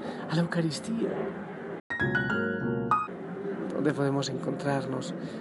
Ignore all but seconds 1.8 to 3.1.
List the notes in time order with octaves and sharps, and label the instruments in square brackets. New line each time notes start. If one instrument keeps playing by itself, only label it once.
[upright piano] A#6
C#2 B2 F#3 G#6
F#6
G#2 F#3 A#3 F6
C#2 B2 F#3 A#3
D#6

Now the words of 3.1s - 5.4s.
donde podemos encontrarnos